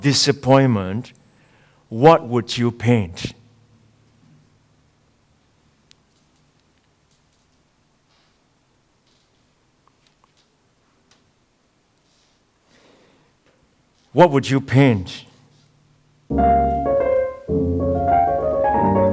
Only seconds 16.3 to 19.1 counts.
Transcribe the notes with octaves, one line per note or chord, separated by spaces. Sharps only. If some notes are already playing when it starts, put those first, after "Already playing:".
Already playing: C#2 C#3 G3 A#3
F5
C#5
C5
F2 C#3 G#3
C#5
F5
F5
G5
C#5
C#5
D#5
C#5
G#5
G2 G3 A#3 A#5
A#5
C#5